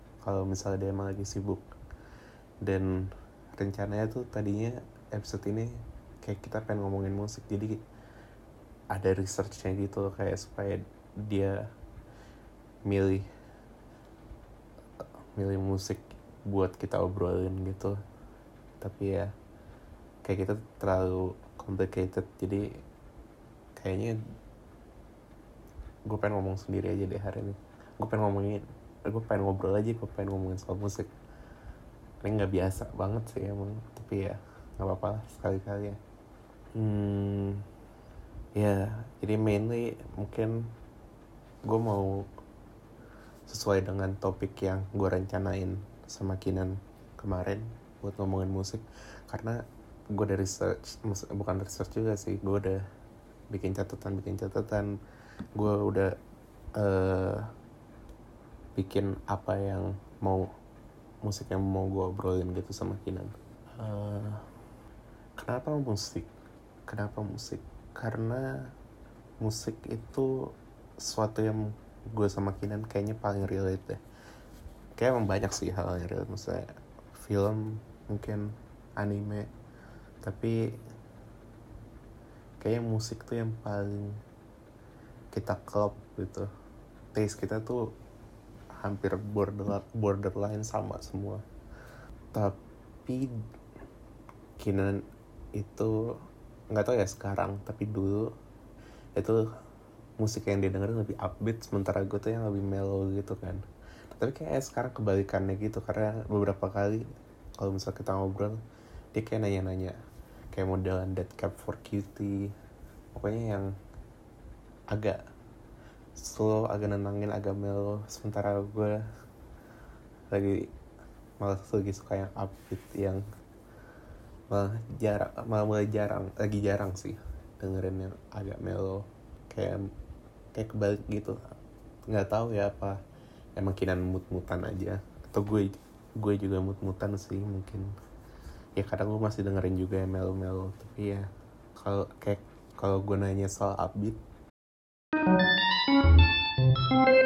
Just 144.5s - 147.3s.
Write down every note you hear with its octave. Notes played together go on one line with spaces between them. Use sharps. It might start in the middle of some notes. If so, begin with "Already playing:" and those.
D#4
F#3
A6
A#5
B5
C#4
E2
A5
C3
E6
C4
C5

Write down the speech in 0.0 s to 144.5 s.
kalau misalnya dia emang lagi sibuk. Dan rencananya tuh tadinya episode ini kayak kita pengen ngomongin musik jadi ada researchnya gitu kayak supaya dia milih milih musik buat kita obrolin gitu. Tapi ya kayak kita terlalu complicated jadi kayaknya gue pengen ngomong sendiri aja deh hari ini gue pengen ngomongin gue pengen ngobrol aja gue pengen ngomongin soal musik. Ini nggak biasa banget sih emang tapi ya nggak apa-apa lah sekali-kali ya. Hmm ya jadi mainly mungkin gue mau sesuai dengan topik yang gue rencanain sama Kinan kemarin buat ngomongin musik. Karena gue dari research bukan research juga sih gue udah bikin catatan bikin catatan. Gue udah uh, bikin apa yang mau musik yang mau gue obrolin gitu sama Kinan uh, kenapa musik? Kenapa musik? Karena musik itu sesuatu yang gue sama Kinan kayaknya paling relate deh. Kayak emang banyak sih hal yang relate misalnya film mungkin anime. Tapi kayaknya musik tuh yang paling kita klop gitu. Taste kita tuh hampir border borderline sama semua. Tapi Kinan itu nggak tahu ya sekarang tapi dulu itu musik yang dia dengerin lebih upbeat sementara gue tuh yang lebih mellow gitu kan. Tapi kayak sekarang kebalikannya gitu karena beberapa kali kalau misal kita ngobrol dia kayak nanya-nanya kayak modelan Dead Cap for Cutie. Pokoknya yang agak slow agak nenangin agak mellow sementara gue lagi malah lagi suka yang upbeat yang malah jarang malah mulai jarang lagi jarang sih dengerin yang agak mellow. Kayak kayak kebalik gitu. Nggak tahu ya apa. Emang kinan mut-mutan aja. Atau gue gue juga mut-mutan sih mungkin. Ya kadang gue masih dengerin juga yang mellow-mellow. Tapi ya kalau kayak kalau gue nanya soal upbeat